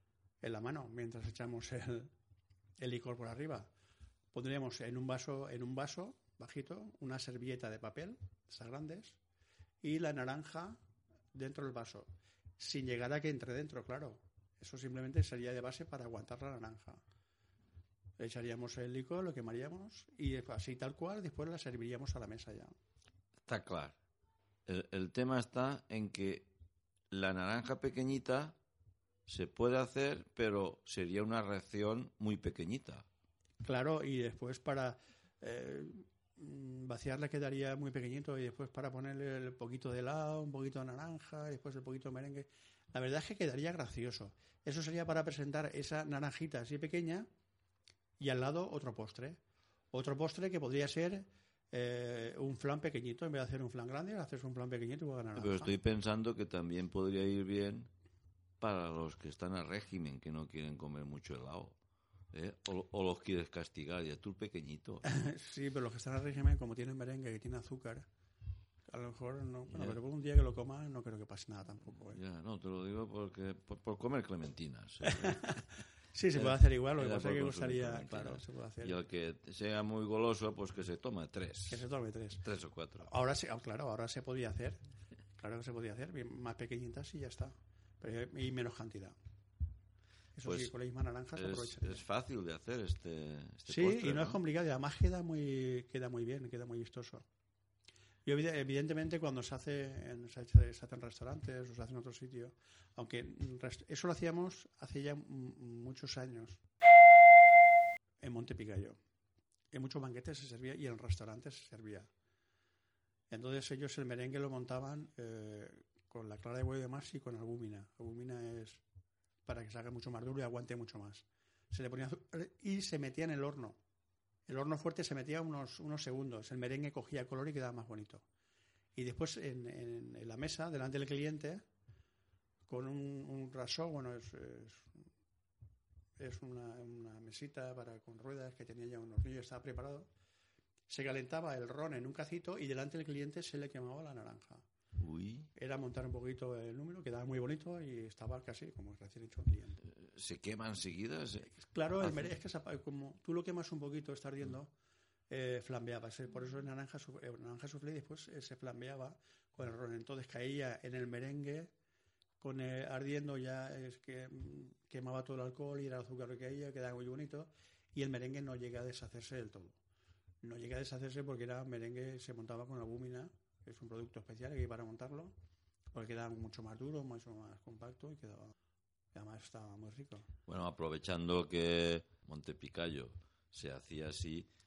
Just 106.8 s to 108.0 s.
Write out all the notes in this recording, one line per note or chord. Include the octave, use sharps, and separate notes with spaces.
F5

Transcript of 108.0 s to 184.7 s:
en Montepicayo. En muchos banquetes se servía y en restaurantes se servía. Entonces ellos el merengue lo montaban eh, con la clara de huevo de más y con albúmina. Albúmina es para que salga mucho más duro y aguante mucho más. Se le ponía azúcar y se metía en el horno. El horno fuerte se metía unos, unos segundos. El merengue cogía color y quedaba más bonito. Y después en, en- en la mesa, delante del cliente, con un, un rasó, bueno, es, es, es una, una mesita para, con ruedas que tenía ya un hornillo, estaba preparado. Se calentaba el ron en un cacito y delante del cliente se le quemaba la naranja. Uy, Era montar un poquito el número, quedaba muy bonito y estaba casi como recién hecho un cliente. Se quema enseguida. se- Claro, el mere- es que como tú lo quemas un poquito, está ardiendo, eh, flambeaba. Por eso el naranja, su- eh, naranja soufflé y después eh, se flambeaba con el ron. Entonces caía en el merengue, con el- ardiendo ya es que mm, quemaba todo el alcohol y era el azúcar que caía, quedaba muy bonito. Y el merengue no llega a deshacerse del todo. No llega a deshacerse porque era merengue, se montaba con albúmina, que es un producto especial que hay para montarlo, porque quedaba mucho más duro, mucho más compacto y quedaba, además estaba muy rico. Bueno, aprovechando que Montepicayo se hacía así,